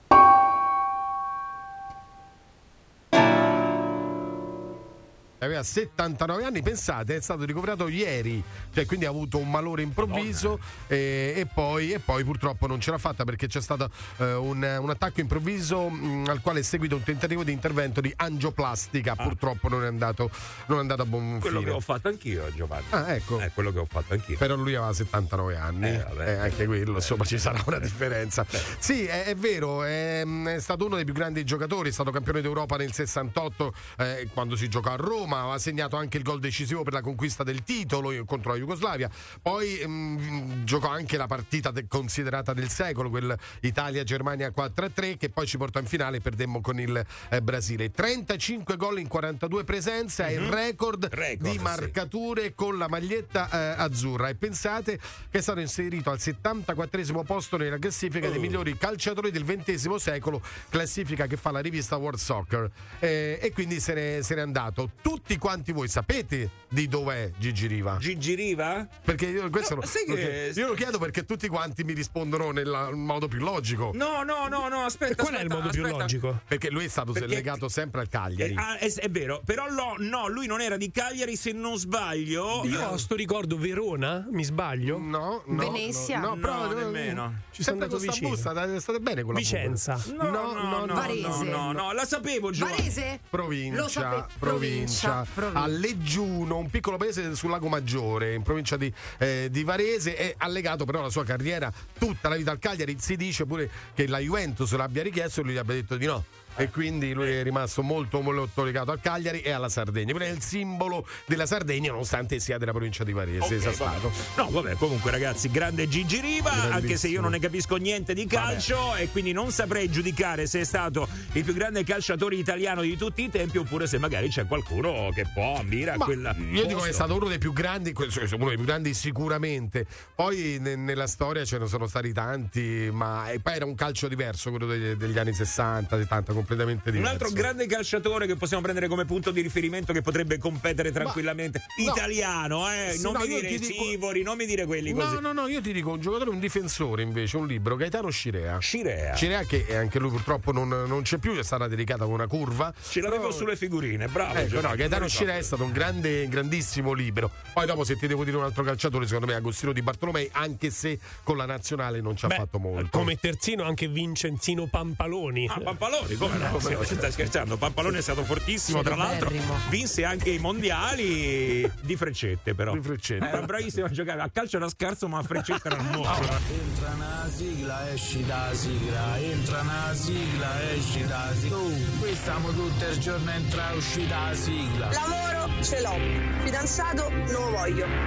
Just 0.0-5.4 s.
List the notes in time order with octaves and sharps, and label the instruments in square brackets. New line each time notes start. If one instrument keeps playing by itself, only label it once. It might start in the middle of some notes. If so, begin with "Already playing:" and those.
[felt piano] G5 C#6
[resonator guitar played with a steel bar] A#2 D3 D#3 F#3 E4